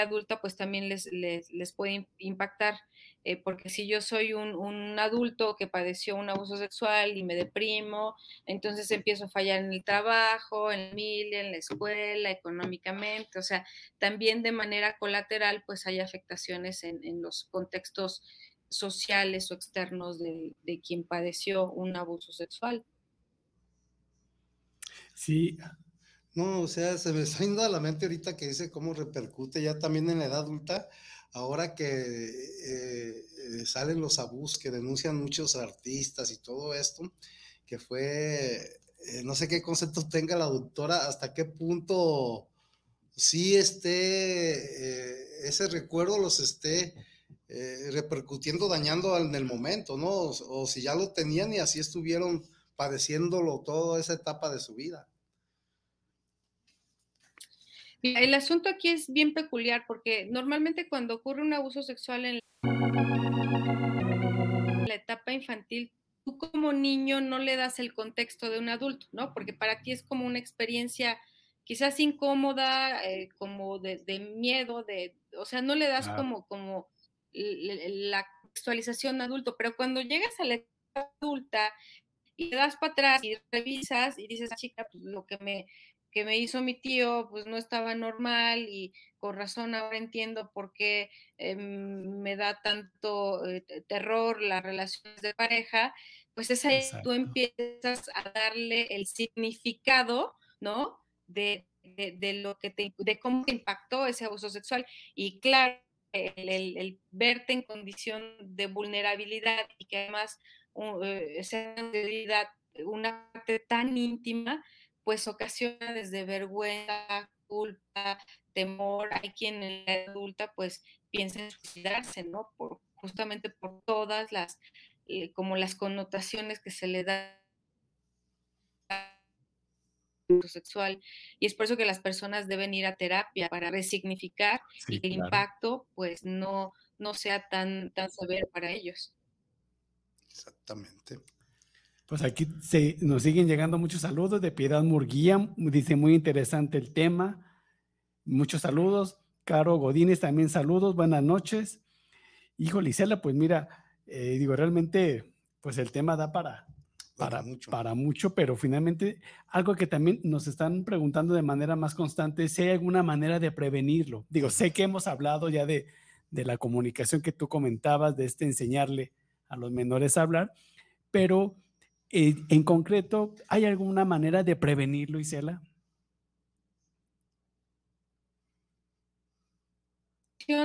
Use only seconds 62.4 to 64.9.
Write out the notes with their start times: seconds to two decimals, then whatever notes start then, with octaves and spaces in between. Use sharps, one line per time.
62.63 B2 A#3 C#4 F#5
62.93 F#5
62.98 G#5
63.15 A#5
63.32 A#5
63.43 G#5
63.55 A#5
63.65 F5
64.00 A#2 F#3 B3 D#5
64.11 F5
64.22 F#5
64.34 F5
64.68 G#5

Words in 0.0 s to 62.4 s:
adulta pues también les, les, puede impactar, eh, porque si yo soy un, adulto que padeció un abuso sexual y me deprimo, entonces empiezo a fallar en el trabajo, en la familia, en la escuela, económicamente, o sea, también de manera colateral pues hay afectaciones en, los contextos sociales o externos de, de quien padeció un abuso sexual. Sí, no, o sea, se me está yendo a la mente ahorita que dice cómo repercute ya también en la edad adulta, ahora que eh, eh, salen los abusos que denuncian muchos artistas y todo esto, que fue, eh, no sé qué concepto tenga la doctora, hasta qué punto sí esté, ese recuerdo los esté repercutiendo, dañando en el momento, ¿no? o si ya lo tenían y así estuvieron padeciéndolo toda esa etapa de su vida el asunto aquí es bien peculiar porque normalmente cuando ocurre un abuso sexual en